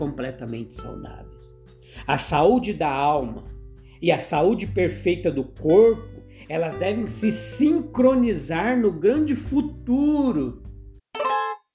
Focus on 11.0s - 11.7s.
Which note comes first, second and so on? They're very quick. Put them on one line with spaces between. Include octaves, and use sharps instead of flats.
A4 D5 C5 G#5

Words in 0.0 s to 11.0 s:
completamente saudáveis. A saúde da alma e a saúde perfeita do corpo, elas devem se sincronizar no grande futuro